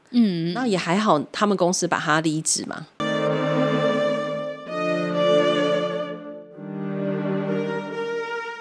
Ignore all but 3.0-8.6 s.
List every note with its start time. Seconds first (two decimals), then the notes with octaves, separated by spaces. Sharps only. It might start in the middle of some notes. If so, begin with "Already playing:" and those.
Already playing: D#3 A3 C4 D5
3.30 D5
4.68 D3 F3 A3 D4 D#5
5.16 D5
6.54 D#3 G3 D4
7.46 A#4
7.93 A#4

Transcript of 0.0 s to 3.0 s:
嗯，那也还好，他们公司把她离职嘛。